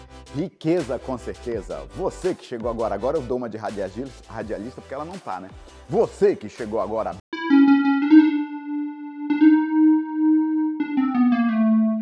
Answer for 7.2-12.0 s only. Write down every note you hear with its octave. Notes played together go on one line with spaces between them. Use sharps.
E4
C#4
C#4
C#4
D4
D#4
D4
D4
D#4
D4
C4
B3
A#3
A#3
A3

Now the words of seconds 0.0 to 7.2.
Riqueza com certeza. Você que chegou agora, agora eu dou uma de radialista porque ela não tá, né? Você que chegou agora,